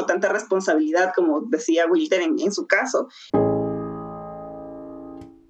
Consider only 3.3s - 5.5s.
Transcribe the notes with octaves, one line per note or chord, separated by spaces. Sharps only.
A1 G#4